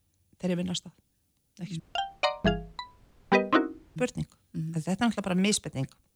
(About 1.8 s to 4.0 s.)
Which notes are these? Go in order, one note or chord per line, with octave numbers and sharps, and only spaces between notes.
F5 G5
D5 D#5 F#5 A#5 C6 D6
G1 E3 G#4 F5
B5
G3 B3 G4 A#4 B4 D#5
C4 C#4 D#4 E4 F#4 A#4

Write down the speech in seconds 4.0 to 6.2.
spurning mm -hmm. þetta er náttúrulega bara misbetning